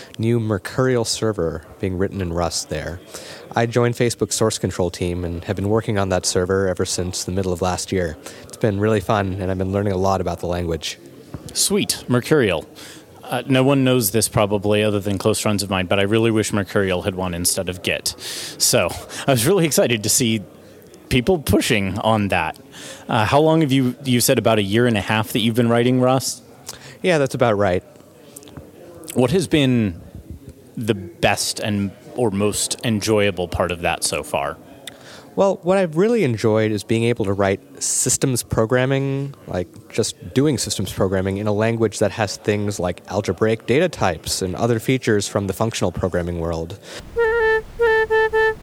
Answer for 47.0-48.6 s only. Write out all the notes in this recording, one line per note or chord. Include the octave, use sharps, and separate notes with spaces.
A#4
A4
A#4
A4
A#4
A4
A4
A4